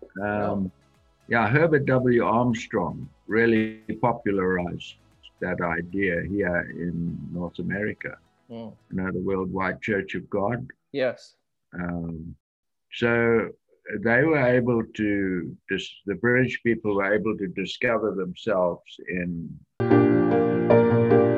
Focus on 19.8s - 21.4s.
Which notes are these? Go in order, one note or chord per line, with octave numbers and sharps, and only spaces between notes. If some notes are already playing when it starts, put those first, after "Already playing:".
Already playing: A#2 A#3 G4
A#2 D4 G4
F3
A#3
F3
A#2 A#4 D5
A#2
A#3 D4 G4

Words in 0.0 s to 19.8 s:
Um. Yeah, Herbert W. Armstrong really popularized that idea here in North America. Mm. You know, the Worldwide Church of God. Yes. Um, so they were able to, the British people were able to discover themselves in,